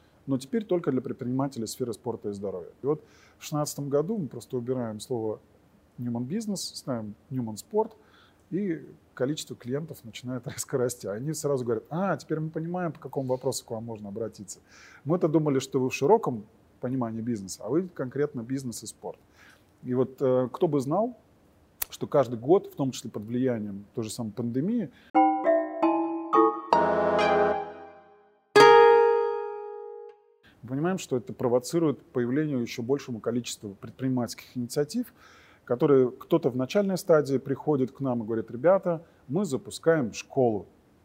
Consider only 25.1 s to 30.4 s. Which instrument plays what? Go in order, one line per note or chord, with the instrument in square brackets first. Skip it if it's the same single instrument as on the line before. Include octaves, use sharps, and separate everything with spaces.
[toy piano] D#4 C5 G5 B5
F#4 D5 E5 F5
E4 D#5 G#5 A5 C6
E4 F4 A4 G#5 C#6 D#6
[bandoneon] F2 E3 G#3 [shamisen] A#5
[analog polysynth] G#4 G5
[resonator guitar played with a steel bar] G#4 A#4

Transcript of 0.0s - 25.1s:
но теперь только для предпринимателей сферы спорта и здоровья. И вот в 2016 году мы просто убираем слово Newman Business, ставим Newman Sport, и количество клиентов начинает резко расти. Они сразу говорят, а, теперь мы понимаем, по какому вопросу к вам можно обратиться. Мы-то думали, что вы в широком понимание бизнеса, а вы конкретно бизнес и спорт. И вот э, кто бы знал, что каждый год, в том числе под влиянием той же самой пандемии,